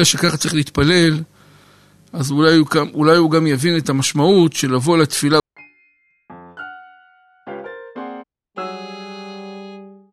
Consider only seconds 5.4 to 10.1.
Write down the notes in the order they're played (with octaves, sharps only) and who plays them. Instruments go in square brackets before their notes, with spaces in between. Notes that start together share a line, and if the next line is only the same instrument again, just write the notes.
[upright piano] C7 D#7
F2
F#5 F6 F#6
C#2 F4 G4 B4 C#5 F5
A#4 C5 A6
A#3 C4 G#4 D5 F#5 C6
[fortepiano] F#3 E6 [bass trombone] G3 [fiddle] G#4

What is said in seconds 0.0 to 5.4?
שככה צריך להתפלל, אז אולי הוא, אולי הוא גם יבין את המשמעות של לבוא לתפילה